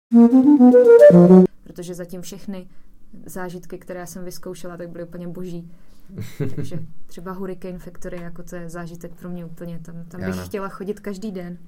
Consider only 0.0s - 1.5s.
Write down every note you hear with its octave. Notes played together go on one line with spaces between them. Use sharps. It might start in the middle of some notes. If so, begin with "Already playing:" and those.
A#3
C4
D4
B3
B4
A#4
D5
F3
F#3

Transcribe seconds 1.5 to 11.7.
Protože zatím všechny zážitky, které jsem vyzkoušela, tak byly úplně boží. Takže třeba Hurricane Factory, jako to je zážitek pro mě úplně, tam, tam bych na... chtěla chodit každý den.